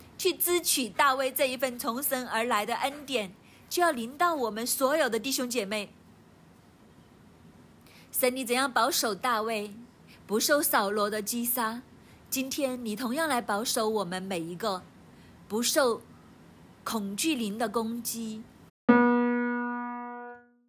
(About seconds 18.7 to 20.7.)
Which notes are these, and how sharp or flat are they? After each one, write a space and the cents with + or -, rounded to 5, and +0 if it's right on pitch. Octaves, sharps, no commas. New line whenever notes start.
B3 -35